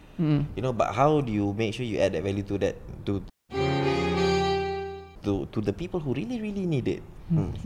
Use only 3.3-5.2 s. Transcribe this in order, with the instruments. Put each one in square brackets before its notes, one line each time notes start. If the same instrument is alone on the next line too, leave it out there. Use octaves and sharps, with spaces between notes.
[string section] E2 C#3 F3 G4
G#4
G4